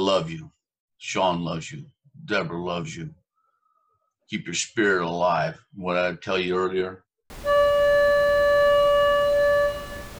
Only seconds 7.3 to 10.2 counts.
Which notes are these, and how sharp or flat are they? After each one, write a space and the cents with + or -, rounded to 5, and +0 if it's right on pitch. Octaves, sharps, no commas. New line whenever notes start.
D5 -30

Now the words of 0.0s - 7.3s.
love you. Sean loves you. Deborah loves you. Keep your spirit alive. What I tell you earlier,